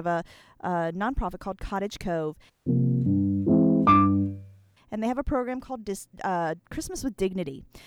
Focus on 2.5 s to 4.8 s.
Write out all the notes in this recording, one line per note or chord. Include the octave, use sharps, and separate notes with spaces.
C3 F3 A#3
G2
E3 G#3 C4 E4
G2 D6